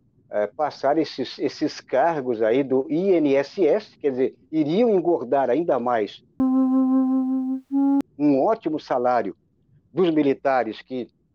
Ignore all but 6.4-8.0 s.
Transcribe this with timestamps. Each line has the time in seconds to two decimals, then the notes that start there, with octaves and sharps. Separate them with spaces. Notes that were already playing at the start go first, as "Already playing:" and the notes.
Already playing: C4
7.71 C#4